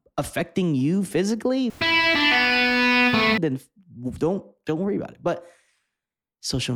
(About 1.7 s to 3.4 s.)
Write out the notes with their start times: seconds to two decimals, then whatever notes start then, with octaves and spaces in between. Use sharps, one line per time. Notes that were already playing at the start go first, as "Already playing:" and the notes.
1.82 E4
2.15 D4
2.31 B3
3.14 A3